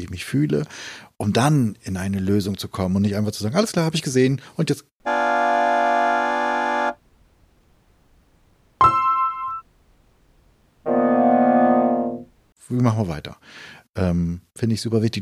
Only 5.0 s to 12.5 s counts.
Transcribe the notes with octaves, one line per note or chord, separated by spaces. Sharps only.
B3 D4 F4 D5 F5 G#5
C6 E6
A#2 D#3 F3 A#3 B3